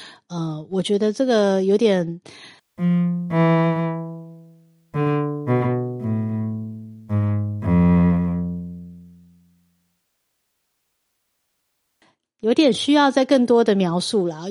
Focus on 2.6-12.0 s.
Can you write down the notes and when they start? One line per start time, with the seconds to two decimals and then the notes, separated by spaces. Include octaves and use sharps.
2.78 F3
3.32 E3
4.94 D3
5.47 B2
6.01 A2
7.09 G#2
7.63 F2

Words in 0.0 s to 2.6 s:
呃，我觉得这个有点